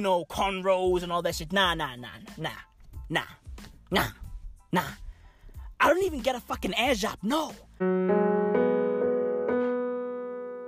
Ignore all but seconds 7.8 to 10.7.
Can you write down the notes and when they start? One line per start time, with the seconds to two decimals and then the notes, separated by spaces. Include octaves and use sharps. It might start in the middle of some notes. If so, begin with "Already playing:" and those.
Already playing: F#3
8.09 G#3
8.55 B3
9.01 B3
9.48 B3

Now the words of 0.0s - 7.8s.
know, cornrows and all that shit. Nah, nah, nah, nah, nah, nah, nah. I don't even get a fucking air job. No.